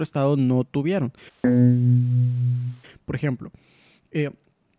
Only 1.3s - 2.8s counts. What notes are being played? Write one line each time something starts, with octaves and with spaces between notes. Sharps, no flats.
B2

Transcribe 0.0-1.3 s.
estado no tuvieron.